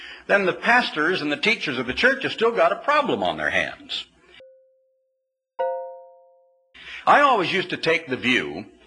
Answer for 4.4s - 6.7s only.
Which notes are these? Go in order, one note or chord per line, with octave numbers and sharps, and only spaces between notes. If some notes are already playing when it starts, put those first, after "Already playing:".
Already playing: C5
C5 F5 A#5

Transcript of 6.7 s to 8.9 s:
I always used to take the view